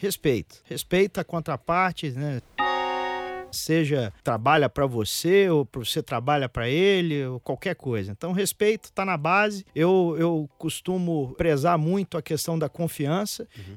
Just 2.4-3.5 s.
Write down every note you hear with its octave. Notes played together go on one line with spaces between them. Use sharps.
C4 F#4 C#5 G#5 A#5 D#6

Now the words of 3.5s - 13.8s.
seja trabalha para você ou você trabalha para ele, ou qualquer coisa. Então, respeito está na base. Eu, eu costumo prezar muito a questão da confiança uhum.